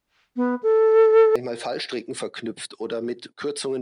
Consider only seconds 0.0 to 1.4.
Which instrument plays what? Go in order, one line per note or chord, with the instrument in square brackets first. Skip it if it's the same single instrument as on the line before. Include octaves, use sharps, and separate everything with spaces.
[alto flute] B3
A4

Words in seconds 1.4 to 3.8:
ich mal, Fallstricken verknüpft oder mit Kürzungen